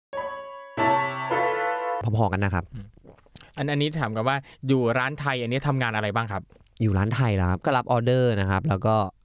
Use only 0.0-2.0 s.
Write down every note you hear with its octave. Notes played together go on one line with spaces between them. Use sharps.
C#5 B5
C3 E4 C#5 A5
F4 A4 B4